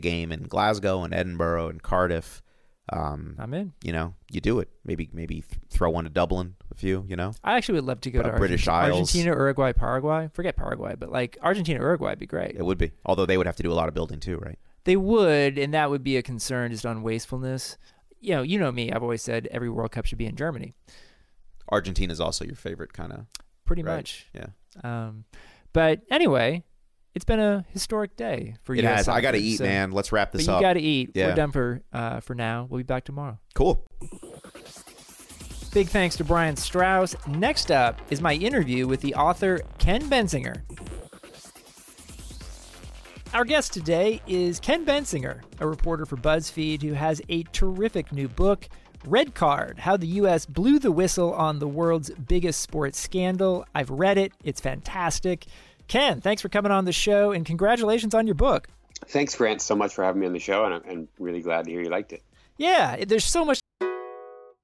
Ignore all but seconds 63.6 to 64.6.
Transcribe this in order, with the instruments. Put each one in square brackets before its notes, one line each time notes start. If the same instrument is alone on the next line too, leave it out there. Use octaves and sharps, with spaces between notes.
[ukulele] F#4 G#4 B4 D#5